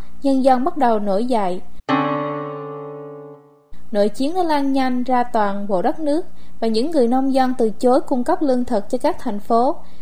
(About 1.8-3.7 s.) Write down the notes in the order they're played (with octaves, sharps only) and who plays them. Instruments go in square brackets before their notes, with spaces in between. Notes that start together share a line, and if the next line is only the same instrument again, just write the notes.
[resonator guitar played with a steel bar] D3 C4 C#4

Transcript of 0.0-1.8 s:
nhân dân bắt đầu nổi dậy